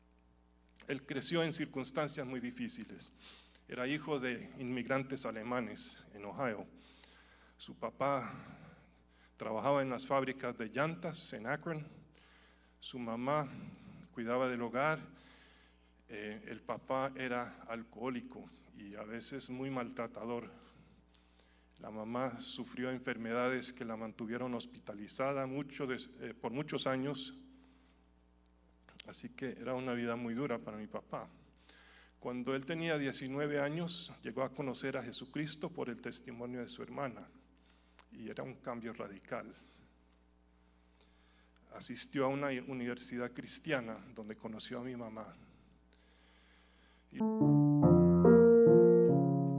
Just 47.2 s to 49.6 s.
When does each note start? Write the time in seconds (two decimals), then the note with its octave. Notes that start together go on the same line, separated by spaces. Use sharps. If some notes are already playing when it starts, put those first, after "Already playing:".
Already playing: A3
47.41 D3
47.82 F2
48.25 A#3
48.66 F3
49.08 C#3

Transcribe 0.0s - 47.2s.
Él creció en circunstancias muy difíciles. Era hijo de inmigrantes alemanes en Ohio. Su papá trabajaba en las fábricas de llantas en Akron. Su mamá cuidaba del hogar. Eh, el papá era alcohólico y a veces muy maltratador La mamá sufrió enfermedades que la mantuvieron hospitalizada mucho eh, por muchos años, así que era una vida muy dura para mi papá. Cuando él tenía 19 años, llegó a conocer a Jesucristo por el testimonio de su hermana y era un cambio radical. Asistió a una universidad cristiana donde conoció a mi mamá. Y